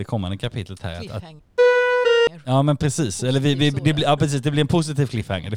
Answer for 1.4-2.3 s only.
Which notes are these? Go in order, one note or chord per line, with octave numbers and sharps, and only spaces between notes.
B4
A#4